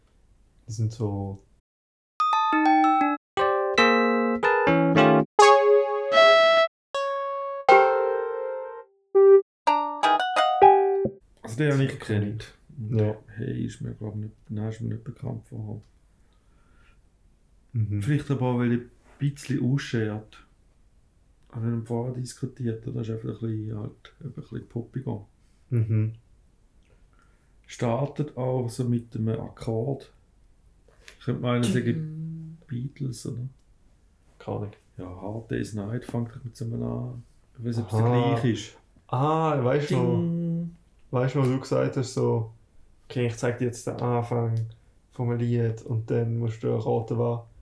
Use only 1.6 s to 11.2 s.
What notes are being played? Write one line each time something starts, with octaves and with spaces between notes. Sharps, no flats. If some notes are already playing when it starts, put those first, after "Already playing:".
D#6
A5
D#4
G5
E6
D4
G4 C5 D5
A#3 G#4 C5 E6 B6
G#4 A#4 B4 A5
E3 C#4
D#3 A3 C#4 F4 G4
G#4 C#5
E5
C#5
G4 A4 A#4 C5 G5
G4
D4 A#5
D#3 E3 G#4
F#5
D#5 F5 F#5
G4 G#5